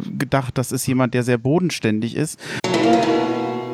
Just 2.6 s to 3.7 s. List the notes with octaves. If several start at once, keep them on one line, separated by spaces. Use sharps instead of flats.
F#3
E3
A#3
D#3
B2